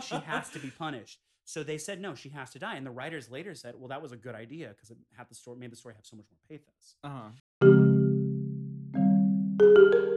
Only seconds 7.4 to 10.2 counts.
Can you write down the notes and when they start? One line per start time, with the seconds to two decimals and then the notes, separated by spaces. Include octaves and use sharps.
7.61 C#3 F3 G#3 C4 G4
8.94 D#3 G3 C4
9.60 G#4
9.76 G4
9.92 A#4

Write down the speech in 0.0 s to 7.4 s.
she has to be punished. So they said no, she has to die. And the writers later said, well, that was a good idea because it had the story made the story have so much more pathos. Uh-huh.